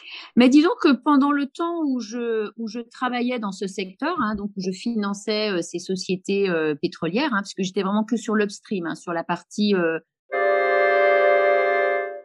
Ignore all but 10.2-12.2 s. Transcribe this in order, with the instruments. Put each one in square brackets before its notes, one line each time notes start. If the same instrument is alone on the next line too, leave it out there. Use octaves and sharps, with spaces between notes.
[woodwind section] C4 F4 G4 G#4 C5 D5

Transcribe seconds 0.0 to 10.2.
Mais disons que pendant le temps où je où je travaillais dans ce secteur, hein, donc où je finançais euh, ces sociétés euh, pétrolières, hein, parce que j'étais vraiment que sur l'upstream, hein, sur la partie euh,